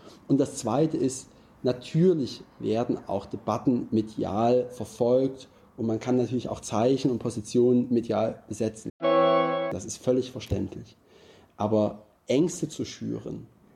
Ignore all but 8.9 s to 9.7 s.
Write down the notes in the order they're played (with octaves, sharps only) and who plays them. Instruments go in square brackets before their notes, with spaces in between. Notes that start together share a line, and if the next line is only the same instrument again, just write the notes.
[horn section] E3 C4 C#5 E5